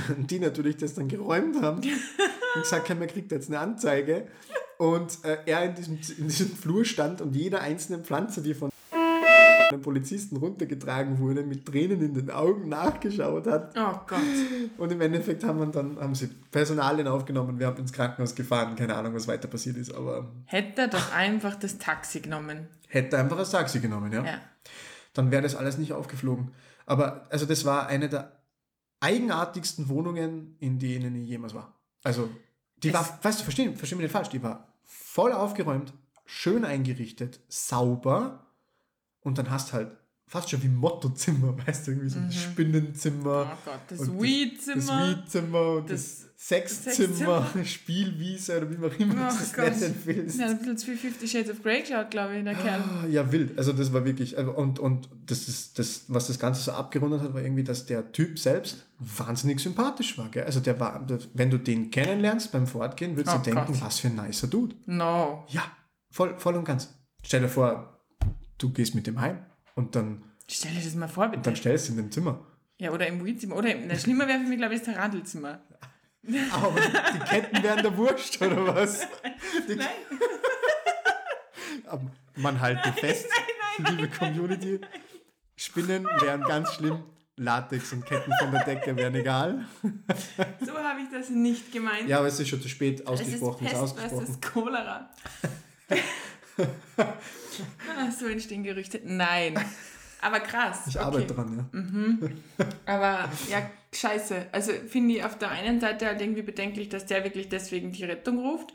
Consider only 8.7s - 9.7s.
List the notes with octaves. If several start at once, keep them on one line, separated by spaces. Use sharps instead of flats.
E4
E5